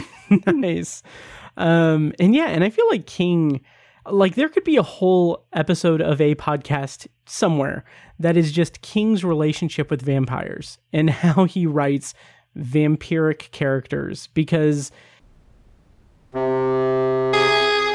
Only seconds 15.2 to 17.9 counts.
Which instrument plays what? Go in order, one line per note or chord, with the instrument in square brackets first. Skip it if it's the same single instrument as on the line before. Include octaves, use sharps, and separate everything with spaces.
[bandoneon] C3
[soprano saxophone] G#4